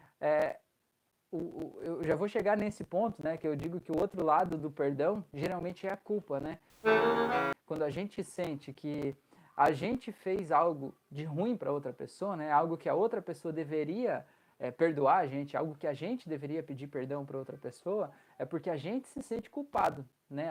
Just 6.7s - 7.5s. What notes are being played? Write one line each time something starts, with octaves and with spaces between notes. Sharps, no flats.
D#2 C#3 E3 A3
A#3
A#3
C#3 E3 B3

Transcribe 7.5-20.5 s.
Quando a gente sente que a gente fez algo de ruim para outra pessoa, né? Algo que a outra pessoa deveria é, perdoar a gente, algo que a gente deveria pedir perdão para outra pessoa, é porque a gente se sente culpado, né?